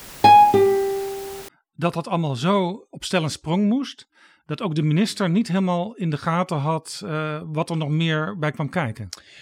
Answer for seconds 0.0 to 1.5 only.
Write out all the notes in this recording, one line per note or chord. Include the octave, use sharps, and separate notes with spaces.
G#5
G4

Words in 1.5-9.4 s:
dat dat allemaal zo op stel en sprong moest. Dat ook de minister niet helemaal in de gaten had uh, wat er nog meer bij kwam kijken.